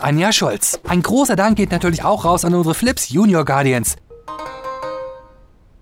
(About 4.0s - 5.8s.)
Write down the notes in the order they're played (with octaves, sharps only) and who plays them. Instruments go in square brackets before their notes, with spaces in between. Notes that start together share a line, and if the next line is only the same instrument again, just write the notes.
[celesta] A#4
[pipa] D#4 [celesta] C6
[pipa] D#4
[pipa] C4 [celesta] C5
[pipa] C4 [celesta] C6
[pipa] D#4 [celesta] C5